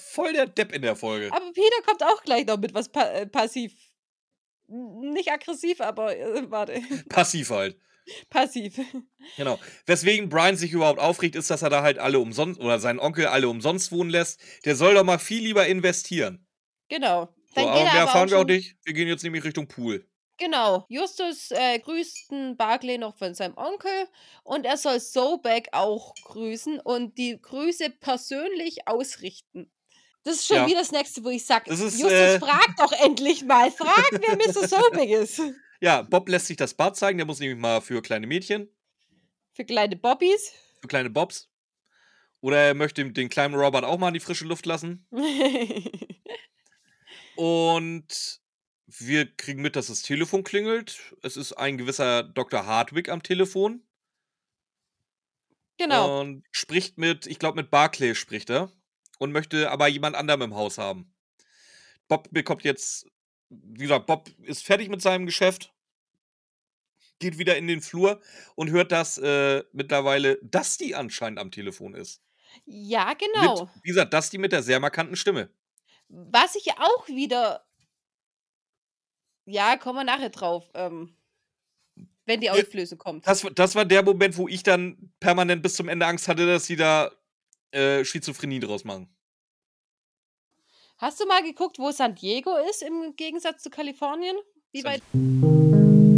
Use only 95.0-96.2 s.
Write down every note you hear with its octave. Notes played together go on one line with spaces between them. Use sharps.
C3
D#3
G#3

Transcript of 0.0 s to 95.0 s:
voll der Depp in der Folge. Aber Peter kommt auch gleich noch mit was pa äh, passiv. Nicht aggressiv, aber äh, warte. Passiv halt. Passiv. Genau. Weswegen Brian sich überhaupt aufregt, ist, dass er da halt alle umsonst oder seinen Onkel alle umsonst wohnen lässt. Der soll doch mal viel lieber investieren. Genau. So, Dann aber geht er mehr aber erfahren auch wir auch nicht. Wir gehen jetzt nämlich Richtung Pool. Genau. Justus äh, grüßt Barclay noch von seinem Onkel und er soll Sobek auch grüßen und die Grüße persönlich ausrichten. Das ist schon Ja. wieder das nächste, wo ich sage, Justus, äh, frag doch endlich mal. Frag, wer Mr. Sobek ist. Ja, Bob lässt sich das Bad zeigen. Der muss nämlich mal für kleine Mädchen, Für kleine Bobbys. für kleine Bobs. Oder er möchte den kleinen Robert auch mal in die frische Luft lassen. Und wir kriegen mit, dass das Telefon klingelt. Es ist ein gewisser Dr. Hardwick am Telefon. genau. Und spricht mit, ich glaube, mit Barclay spricht er. Und möchte aber jemand anderem im Haus haben. Bob bekommt jetzt, wie gesagt, Bob ist fertig mit seinem Geschäft. Geht wieder in den Flur und hört, dass äh, mittlerweile Dusty anscheinend am Telefon ist. Ja, genau. Mit, wie gesagt, Dusty mit der sehr markanten Stimme. Was ich auch wieder. Ja, kommen wir nachher drauf. Ähm, wenn die Ja, Auflösung kommt. Das, war- das war der Moment, wo ich dann permanent bis zum Ende Angst hatte, dass sie da äh, Schizophrenie draus machen. Hast du mal geguckt, wo San Diego ist im Gegensatz zu Kalifornien? Wie San weit